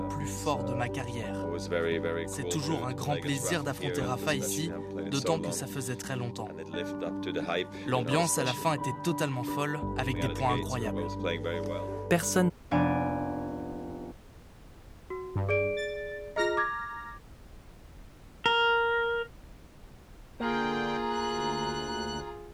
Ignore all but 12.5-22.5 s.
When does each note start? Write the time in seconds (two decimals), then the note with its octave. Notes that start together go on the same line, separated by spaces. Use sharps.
12.71 F1 B3 D4 D5 G#5 D7
15.10 F#4
15.36 G2
15.49 G#4 D5 D7
15.77 A6
16.36 F4 G#4 D#5 A#5 F6 A#6
16.57 D6 G#6
18.46 A#4
20.40 D3 A#3 F4 G#4 G5 A#5
21.10 D2 F#6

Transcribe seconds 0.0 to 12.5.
plus forts de ma carrière. C'est toujours un grand plaisir d'affronter Rafa ici, d'autant que ça faisait très longtemps. L'ambiance à la fin était totalement folle, avec des points incroyables. Personne